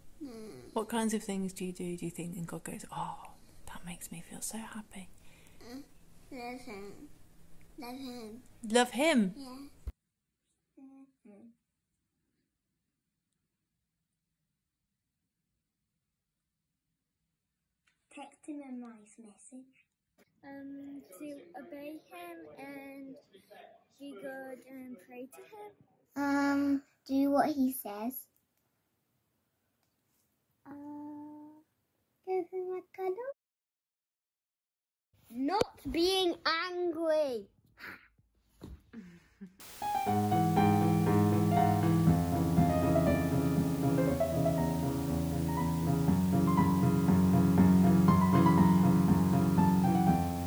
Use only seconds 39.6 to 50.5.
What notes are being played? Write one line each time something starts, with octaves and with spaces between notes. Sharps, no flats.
G#5
G5
G#2 F#5
E3 F#5
G#2 G5
E3
G#2
E3
F5
G#2 F#5
E3
F2
C#3 E3
F2 F5
D#5
C#3 E3 D#5
E5
F2 D5
C#3 E3
F2
C#3 E3
C5
E2 C#5
E5
C#3 E3 D#5
E5
E2 A#5
C#3 E3
E2
C#3 E3
A#5
E2 B5
C#3 E3
F#2
C#3 E3
C6
F#2 B5
C#3 E3
F#2
C#3 E3
F#2
C#3 E3
F#2 C6
B5
C#3 E3 C6
B5
F#2 A#5
C#3 E3
F#2
C#3 E3
F#2 A5
C#3 E3 G5
F#5
F2 G5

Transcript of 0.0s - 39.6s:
Mm. What kinds of things do you do, do you think? And God goes, oh, that makes me feel so happy. Mm. Love him. Love him. Love Him. Yeah. Text him a nice message. Um, to obey him and be good and pray to him. Um, do what he says. Uh, give him a cuddle. Not being angry.